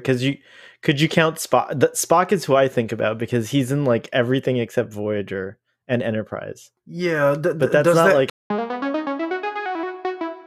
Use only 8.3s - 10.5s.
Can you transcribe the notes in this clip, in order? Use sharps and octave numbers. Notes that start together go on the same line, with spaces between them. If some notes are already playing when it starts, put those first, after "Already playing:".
G#3
A#3
B3
C#4
D#4
C#4
E4
F#4
G#4
G#4
F#4
E4
F#4
F#4
E4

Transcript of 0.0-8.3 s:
Because you could you count Spock? That Spock is who I think about because he's in like everything except Voyager and Enterprise. Yeah, th- but that's not that, like